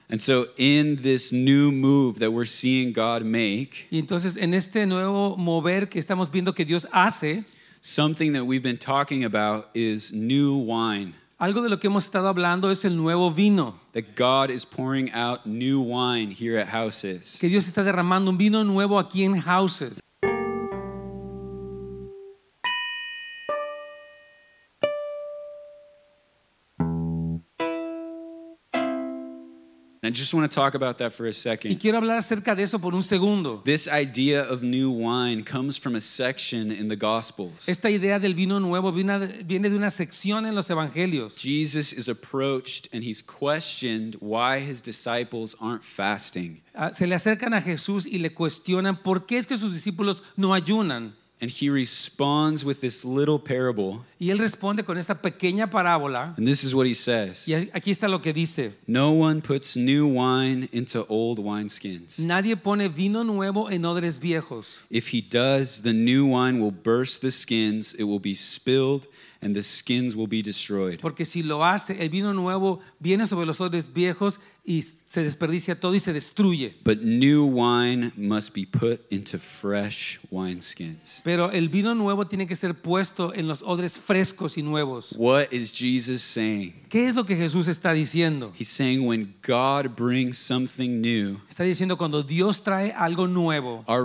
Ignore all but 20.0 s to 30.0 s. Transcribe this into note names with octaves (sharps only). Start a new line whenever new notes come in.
F#1 A3 A#3 G4
B1 G3
B5 A#6 D#7 F#7
D5
D5
E2
E4 B4
C4 E4 E5 F5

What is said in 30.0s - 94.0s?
And I just want to talk about that for a Y second. quiero hablar acerca de eso por un segundo. This idea of new wine comes from a section in the Gospels. Esta idea del vino nuevo viene de una sección en los evangelios. Jesus is approached and he's questioned why his disciples aren't fasting. Ah, Se le acercan a Jesús y le cuestionan por qué es que sus discípulos no ayunan. And he responds with this little parable. Y él responde con esta pequeña parábola. And this is what he says Y aquí está lo que dice. No one puts new wine into old wineskins. Nadie pone vino nuevo en odres viejos. If he does, the new wine will burst the skins, it will be spilled, and the skins will be destroyed. Porque si lo hace, el vino nuevo viene sobre los odres viejos y se desperdicia todo y se destruye. But new wine must be put into fresh wineskins. Pero el vino nuevo tiene que ser puesto en los odres frescos y nuevos. What is Jesus saying? ¿Qué es lo que Jesús está diciendo? He's saying when God brings something new, Está diciendo cuando Dios trae algo nuevo, our